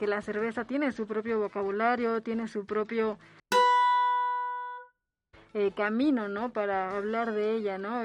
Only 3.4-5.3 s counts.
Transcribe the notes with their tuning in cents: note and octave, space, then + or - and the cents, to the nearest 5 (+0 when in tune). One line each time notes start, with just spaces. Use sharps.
B4 -5